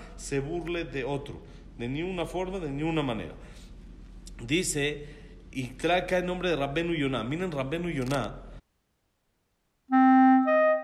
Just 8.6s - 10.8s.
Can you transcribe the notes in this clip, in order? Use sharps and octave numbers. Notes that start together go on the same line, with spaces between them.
C4
D#5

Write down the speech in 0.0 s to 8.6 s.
se burle de otro, de ninguna forma, de ninguna manera. Dice, y trae acá el nombre de Rabbenu Yonah. Miren, Rabbenu Yonah,